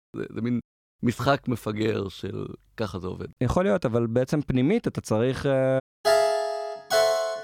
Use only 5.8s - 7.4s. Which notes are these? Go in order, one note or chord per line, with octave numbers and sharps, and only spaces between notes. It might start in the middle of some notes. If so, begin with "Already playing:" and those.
G#4 E5 F5 A5 A#5
A4 C5 E5 F#5 C#6